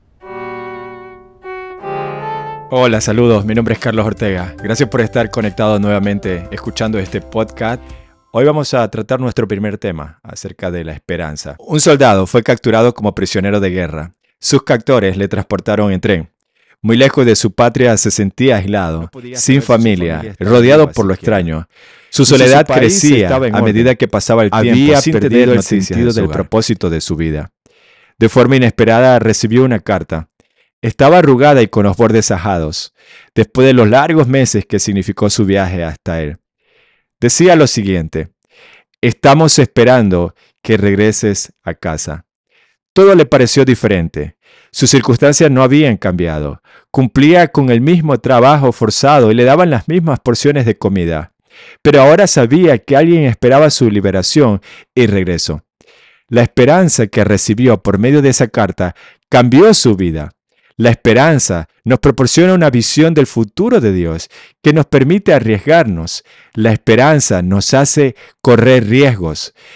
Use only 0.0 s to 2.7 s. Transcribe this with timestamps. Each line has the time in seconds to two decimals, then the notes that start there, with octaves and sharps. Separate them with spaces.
0.24 A#2 G3 F#4
1.43 F#4
1.82 D3 F3 G#3 G4
2.21 A4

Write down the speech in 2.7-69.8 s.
Hola, saludos. Mi nombre es Carlos Ortega. Gracias por estar conectado nuevamente escuchando este podcast. Hoy vamos a tratar nuestro primer tema acerca de la esperanza. Un soldado fue capturado como prisionero de guerra. Sus captores le transportaron en tren. Muy lejos de su patria se sentía aislado, sin familia, rodeado por lo extraño. Su soledad crecía a medida que pasaba el tiempo Había sin perdido el sentido del propósito de su vida. De forma inesperada recibió una carta. Estaba arrugada y con los bordes ajados, después de los largos meses que significó su viaje hasta él. Decía lo siguiente, estamos esperando que regreses a casa. Todo le pareció diferente. Sus circunstancias no habían cambiado. Cumplía con el mismo trabajo forzado y le daban las mismas porciones de comida. Pero ahora sabía que alguien esperaba su liberación y regreso. La esperanza que recibió por medio de esa carta cambió su vida. La esperanza nos proporciona una visión del futuro de Dios que nos permite arriesgarnos. La esperanza nos hace correr riesgos,